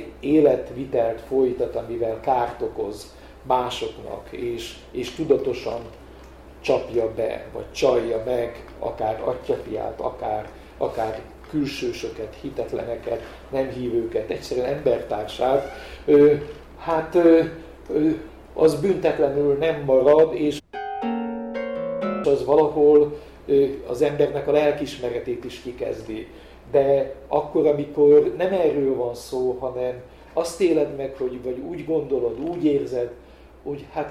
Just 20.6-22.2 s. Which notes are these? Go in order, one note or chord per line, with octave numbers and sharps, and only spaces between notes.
G#4 F#5 G5
A#3 C#4 A4 A#4 A#5
A#4 C5 C#5
E3
G#3 F4 F#4 D5 E5 E6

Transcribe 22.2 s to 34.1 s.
az valahol ö, az embernek a lelkismeretét is kikezdi. De akkor, amikor nem erről van szó, hanem azt éled meg, hogy vagy úgy gondolod, úgy érzed, hogy hát